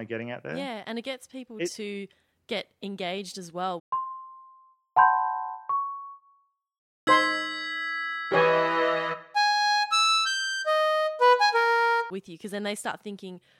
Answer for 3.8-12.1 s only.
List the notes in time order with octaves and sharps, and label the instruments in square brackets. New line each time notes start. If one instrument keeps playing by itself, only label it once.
[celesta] C6
F#5 A5 B5 C6 G6
C#6
[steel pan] D#4 C5 C6 [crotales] E6 G#6 B6
[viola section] E3 D#5 [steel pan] G4 C#5 G#5
[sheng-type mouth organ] G#5
E6
G6
D#5
B4
G#5
A#4